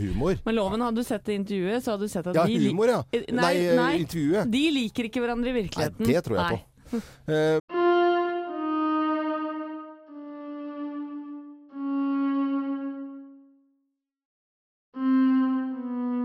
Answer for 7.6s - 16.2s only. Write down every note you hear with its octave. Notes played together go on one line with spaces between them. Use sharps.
F4
D#4
D4
C#4
C4
B3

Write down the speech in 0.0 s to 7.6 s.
humor. Men Loven, hadde du sett det intervjuet, så hadde du sett at Ja, de humor, ja. Nei, eh, intervjuet. De liker ikke hverandre i virkeligheten. Nei, det tror jeg på. Eh,